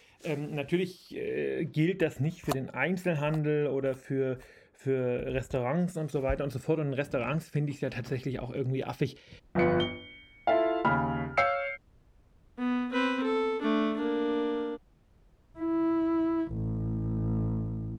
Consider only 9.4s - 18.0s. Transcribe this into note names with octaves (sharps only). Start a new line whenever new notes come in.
G1 F2 B3 F4 B4 C#7
G7
E4 F4 A4 E5 F5
D#2 C#3 B5 F6
C#5 F5 E6 G6 C7 C#7
B3
C4 B4
A4
A3 D4
A#3 D4
E4
A1